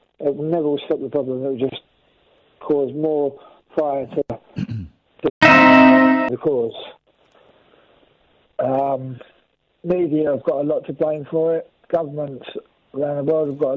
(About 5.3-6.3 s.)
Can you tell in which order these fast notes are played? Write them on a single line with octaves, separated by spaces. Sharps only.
D#4 E5 C4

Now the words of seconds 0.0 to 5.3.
It will never stop the problem. It will just cause more fire to, to